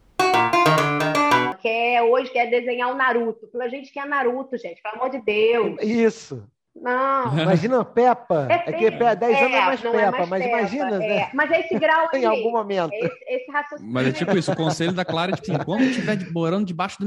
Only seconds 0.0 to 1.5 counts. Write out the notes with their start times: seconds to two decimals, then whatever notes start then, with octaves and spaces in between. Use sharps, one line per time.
0.19 F#4
0.34 A#2
0.53 F4
0.66 D#3
0.78 D3
1.00 D#3
1.15 D4
1.31 B2